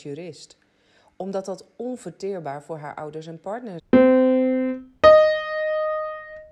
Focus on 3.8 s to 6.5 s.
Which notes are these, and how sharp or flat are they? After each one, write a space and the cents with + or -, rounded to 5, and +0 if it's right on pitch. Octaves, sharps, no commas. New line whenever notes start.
C4 -25
D#5 -10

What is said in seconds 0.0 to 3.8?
jurist, omdat dat onverteerbaar voor haar ouders en partner